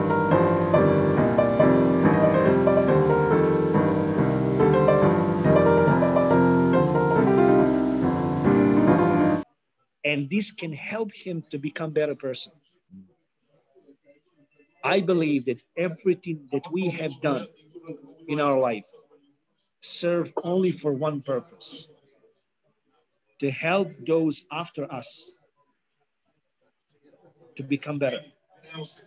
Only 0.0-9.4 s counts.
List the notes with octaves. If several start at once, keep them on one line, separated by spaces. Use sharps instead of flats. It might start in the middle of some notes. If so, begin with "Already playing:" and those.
Already playing: A1 G2 D#3
A#4
A1 G2 F3 C5
G1 F2 D#3 G3 D5
C2 A#2 G3 D#5
D5
F1 F2 C3 D#3 G3 D5
A1 G2 D#3 G3
D#5
D5
C5
F2 C3 G3 C5
D5
D5
D#2 D3 G3 C5
A#4
F2 D#3 G3 A4
A1 G2 D#3
C2 C3 D#3 G3
D#2 D3 G3 A4
C5
D5
A1 G2 F3
F1 F2 D#3 G3 D#5
D5
A#4
A#4
F1 F2 C3 A#4
D5
D5
F2 C3 F3 A#4
D#2 D3 F3 C5
A#4
A#4
C2 C3 G3 A4
G4
F4
D#4
C2 C3 G3
G1 F2 D3
C2 A#2 G3 D4
D4
D#4
A1 G2 F3 F4
F4
D4
D#4